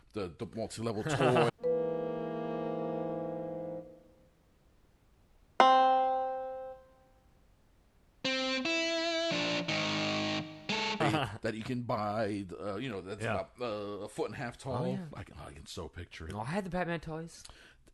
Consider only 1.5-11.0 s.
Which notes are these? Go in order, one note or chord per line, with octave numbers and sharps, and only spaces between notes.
G#2 E3 A#3 B4
C4
C4
E4
F3 D4
G#2 D#3
G#3 A4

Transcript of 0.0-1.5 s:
the, the multi level toy